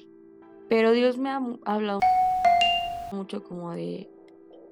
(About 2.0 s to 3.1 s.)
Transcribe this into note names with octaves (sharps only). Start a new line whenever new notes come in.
F#5
F5
F7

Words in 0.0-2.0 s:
Pero Dios me ha hablado